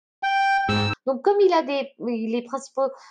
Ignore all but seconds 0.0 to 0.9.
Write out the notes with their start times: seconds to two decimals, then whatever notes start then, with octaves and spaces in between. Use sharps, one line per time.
0.23 G5
0.69 G#2 E6